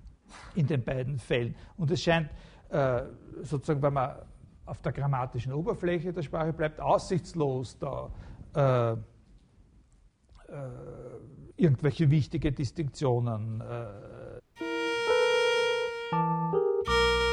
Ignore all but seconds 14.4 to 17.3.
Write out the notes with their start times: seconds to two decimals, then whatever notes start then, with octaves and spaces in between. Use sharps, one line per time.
14.61 E4 A#4
15.07 A4 B4
16.12 E3 A5 D6
16.53 G4 G#4 A#4
16.87 B1 A#4 D6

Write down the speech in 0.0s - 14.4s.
in den beiden Fällen. Und es scheint äh, sozusagen, wenn man auf der grammatischen Oberfläche der Sprache bleibt, aussichtslos da. Äh, äh, irgendwelche wichtige Distinktionen äh,